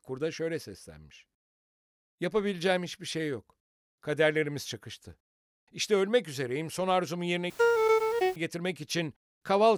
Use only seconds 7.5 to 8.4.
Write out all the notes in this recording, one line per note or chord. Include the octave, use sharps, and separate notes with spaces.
A#4
A4
A4
A4
A#4
F#4